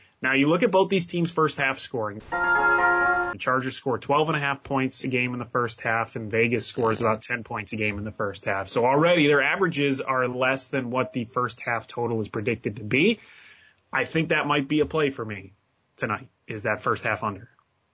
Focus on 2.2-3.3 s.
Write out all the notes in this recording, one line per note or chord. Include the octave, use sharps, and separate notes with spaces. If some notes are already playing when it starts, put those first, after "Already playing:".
F3 F5 A#5
C#5 F5
C#4 F4 G#4
G#4
F3 F4 A#4
C#4 F4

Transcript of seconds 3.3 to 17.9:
The Chargers score 12 and a half points a game in the first half, and Vegas scores about 10 points a game in the first half. So already their averages are less than what the first half total is predicted to be. I think that might be a play for me tonight. Is that first half under?